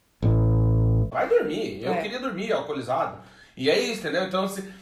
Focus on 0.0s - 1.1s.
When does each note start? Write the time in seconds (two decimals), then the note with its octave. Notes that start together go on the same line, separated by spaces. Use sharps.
0.22 A1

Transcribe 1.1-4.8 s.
Vai dormir. Eu É. queria dormir, alcoolizado. E é isso, entendeu? Então, se,